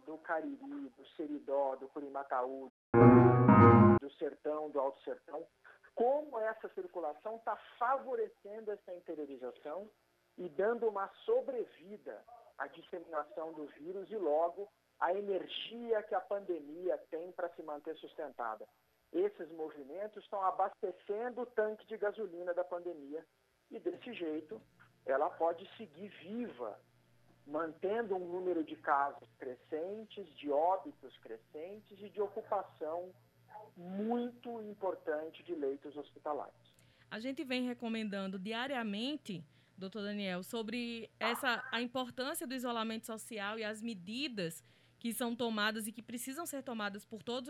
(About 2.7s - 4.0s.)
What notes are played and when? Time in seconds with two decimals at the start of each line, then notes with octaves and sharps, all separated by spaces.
2.94 A#2
3.01 B2
3.48 G#2
3.60 A#2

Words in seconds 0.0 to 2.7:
do Cariri, do Seridó, do Curimataú,